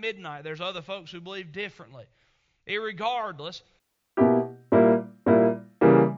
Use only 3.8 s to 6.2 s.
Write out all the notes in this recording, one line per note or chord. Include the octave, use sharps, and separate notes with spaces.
B2 A#3 E4 G4
A#2 G3 A#3 E4
A#2 G3 A#3 E4
C#3 E3 G3 A#3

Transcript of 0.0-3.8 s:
midnight. There's other folks who believe differently. Irregardless,